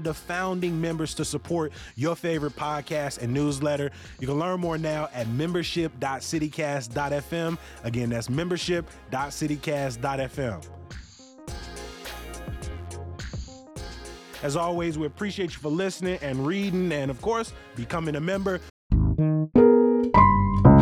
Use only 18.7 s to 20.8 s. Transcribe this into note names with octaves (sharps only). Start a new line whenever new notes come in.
G#1 D#2
D#3
B3 G#4 A#4
F#1 G2 B5 C6
C#2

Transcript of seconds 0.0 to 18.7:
the founding members to support your favorite podcast and newsletter. You can learn more now at membership.citycast.fm. Again, that's membership.citycast.fm. As always, we appreciate you for listening and reading, and of course, becoming a member.